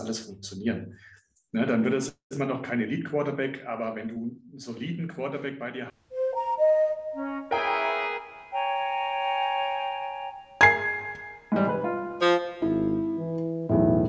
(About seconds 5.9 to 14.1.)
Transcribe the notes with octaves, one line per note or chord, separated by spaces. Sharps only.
C5
A#5
D#5
C#4 A#5
A#3 B3 E4 G#4 A#4 C#5 E5 G5
C#5 G5 G#5 A#5
G#4 A#4 G#6 C7
G#2 E3 G3
F1 B4
F4
F3
G#1 E4
E3
B1 E2 A2 E4